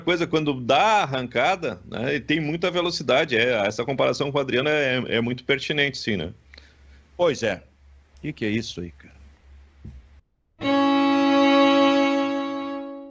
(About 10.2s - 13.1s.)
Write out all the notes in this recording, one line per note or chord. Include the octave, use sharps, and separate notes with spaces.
C#4 E4 C#5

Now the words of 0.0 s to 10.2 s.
coisa, quando dá a arrancada, né, tem muita velocidade. É, essa comparação com o Adriano é, é muito pertinente, sim, né? Pois é. O que, que é isso aí, cara?